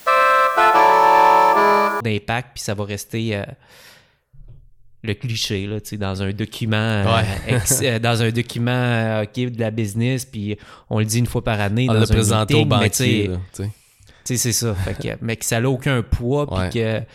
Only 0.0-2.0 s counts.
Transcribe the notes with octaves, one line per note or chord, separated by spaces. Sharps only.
C5 D5 E5
F4 A4 E5 F#5
F#3 E4 A4 D5
G#3 E4 D5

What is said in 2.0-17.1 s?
d'impact, puis ça va rester. Euh, le cliché là, tu sais, dans un document euh, euh, dans un document OK de la business puis on le dit une fois par année on dans le un au banquier, sais c'est ça mais que ça n'a aucun poids puis que